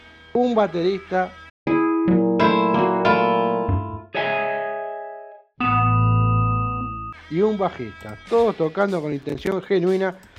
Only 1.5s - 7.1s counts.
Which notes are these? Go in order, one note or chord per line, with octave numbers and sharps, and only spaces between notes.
E4 G#4
A#2 F#3
A3 E4 C5
A#3 F#4
A3 E4 F4
G2
G#4 C#5 D#5 E5 G#5
A1 B3 D#6 E7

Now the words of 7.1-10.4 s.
y un bajista, todos tocando con intención genuina,